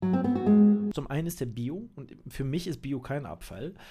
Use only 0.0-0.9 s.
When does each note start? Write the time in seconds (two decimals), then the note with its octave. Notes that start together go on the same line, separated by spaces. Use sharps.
0.02 F#3
0.13 C4
0.24 B3
0.35 F#4
0.46 G#3